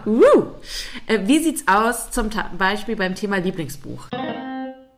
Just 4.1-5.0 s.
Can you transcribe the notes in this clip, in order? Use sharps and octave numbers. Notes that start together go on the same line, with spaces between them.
B3
C4
D#4
A#3
C4